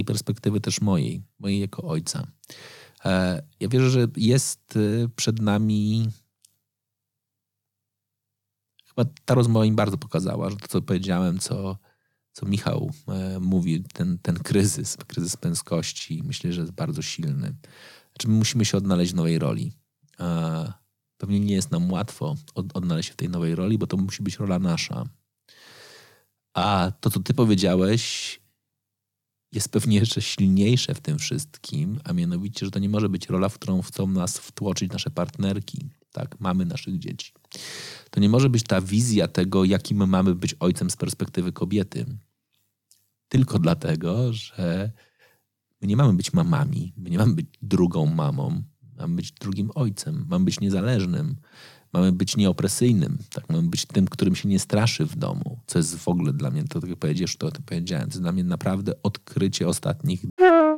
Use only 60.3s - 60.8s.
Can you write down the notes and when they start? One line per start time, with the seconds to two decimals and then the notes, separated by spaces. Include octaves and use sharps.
60.39 F#4
60.49 E4
60.60 D#4